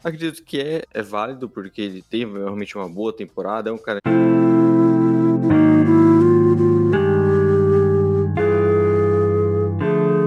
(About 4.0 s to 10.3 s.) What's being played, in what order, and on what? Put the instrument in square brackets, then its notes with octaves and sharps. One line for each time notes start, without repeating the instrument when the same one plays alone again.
[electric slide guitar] C3 F3 A3 C4 [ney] E4
[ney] E4
[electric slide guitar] G#2 D#3 F#3 A#3 [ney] D#4
[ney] E4
F4
F4
[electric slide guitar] G2 D#3 G#3 [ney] G4
[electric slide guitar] G2 E3 F4 [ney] G#4
[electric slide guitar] D3 F3 A3 [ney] G#4